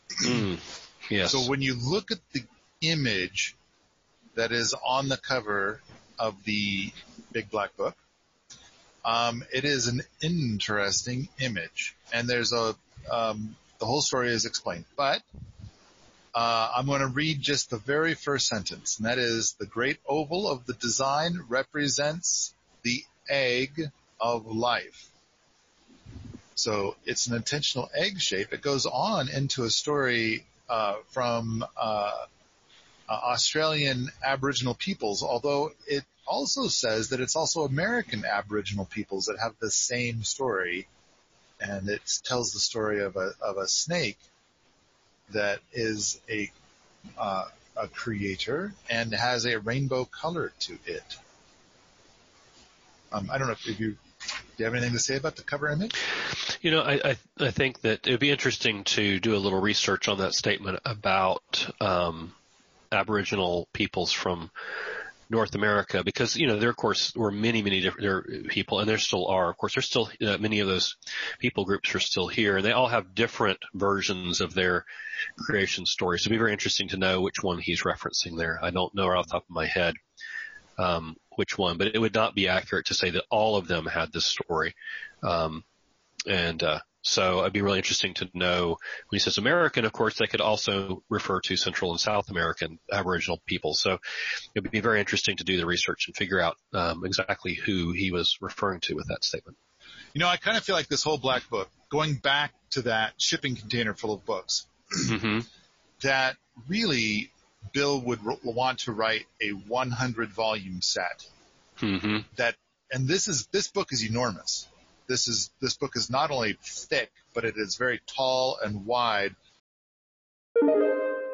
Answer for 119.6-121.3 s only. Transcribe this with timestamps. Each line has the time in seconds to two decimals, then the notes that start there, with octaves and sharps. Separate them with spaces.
120.56 A#4
120.62 D4
120.68 D#5
120.74 G#4
120.80 C5